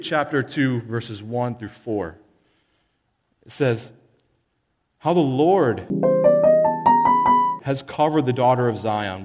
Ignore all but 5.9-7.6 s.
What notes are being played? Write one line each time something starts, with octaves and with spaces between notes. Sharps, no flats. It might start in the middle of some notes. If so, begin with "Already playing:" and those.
Already playing: C#3 E3 G3
C5
D5
D#5
A5
A#5
B5
B5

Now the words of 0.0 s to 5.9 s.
chapter 2, verses 1 through 4. It says, How the Lord